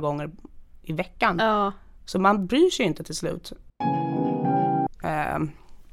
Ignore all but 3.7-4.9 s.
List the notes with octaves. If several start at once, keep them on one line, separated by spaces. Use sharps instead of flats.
C#3 E3 A#3 C#4 G#5
D#3 G3 B3
C#3 E3 G3 C#4 G5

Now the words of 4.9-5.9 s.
Ehm,